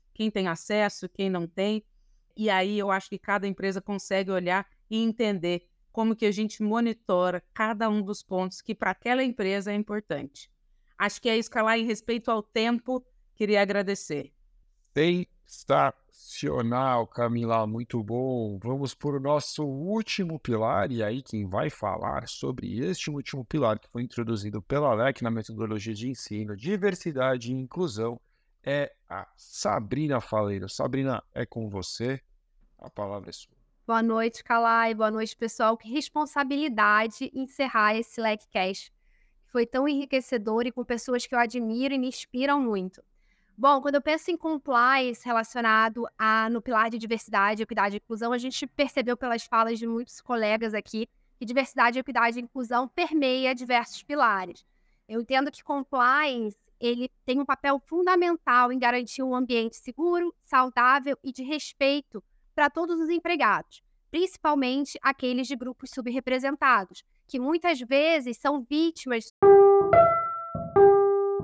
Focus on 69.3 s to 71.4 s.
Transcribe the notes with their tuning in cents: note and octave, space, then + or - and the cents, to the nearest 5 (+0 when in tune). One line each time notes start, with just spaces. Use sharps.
G4 +20
E5 +30
G4 +25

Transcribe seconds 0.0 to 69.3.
quem tem acesso, quem não tem. E aí eu acho que cada empresa consegue olhar e entender como que a gente monitora cada um dos pontos que para aquela empresa é importante. Acho que é escalar em respeito ao tempo. Queria agradecer. Sensacional, Camila, muito bom. Vamos para o nosso último pilar, e aí quem vai falar sobre este último pilar que foi introduzido pela LEC na metodologia de ensino, diversidade e inclusão, é a Sabrina Faleiro. Sabrina, é com você. A palavra é sua. Boa noite, Calai. Boa noite, pessoal. Que responsabilidade encerrar esse LECCast. Foi tão enriquecedor e com pessoas que eu admiro e me inspiram muito. Bom, quando eu penso em compliance relacionado a, no pilar de diversidade, equidade e inclusão, a gente percebeu pelas falas de muitos colegas aqui que diversidade, equidade e inclusão permeia diversos pilares. Eu entendo que compliance ele tem um papel fundamental em garantir um ambiente seguro, saudável e de respeito para todos os empregados, principalmente aqueles de grupos subrepresentados, que muitas vezes são vítimas de